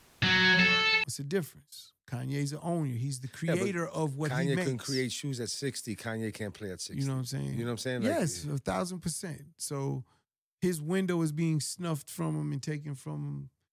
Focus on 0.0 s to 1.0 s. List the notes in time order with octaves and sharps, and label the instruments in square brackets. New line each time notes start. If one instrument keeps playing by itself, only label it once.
[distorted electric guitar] F#3
A4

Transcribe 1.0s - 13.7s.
It's a difference. Kanye's an owner. He's the creator yeah, of what Kanye he makes. can create shoes at 60. Kanye can't play at 60. You know what I'm saying? You know what I'm saying? Like, yes, a thousand percent. So his window is being snuffed from him and taken from him.